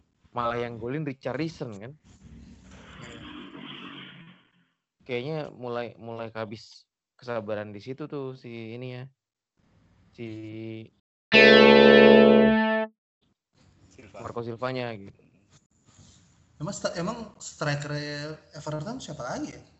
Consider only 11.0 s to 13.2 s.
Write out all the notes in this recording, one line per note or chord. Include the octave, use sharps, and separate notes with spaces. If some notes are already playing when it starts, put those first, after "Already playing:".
C#2 A3